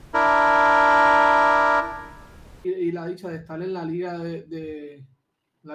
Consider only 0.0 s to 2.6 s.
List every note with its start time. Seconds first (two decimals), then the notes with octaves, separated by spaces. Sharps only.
0.14 D4 E4 A#4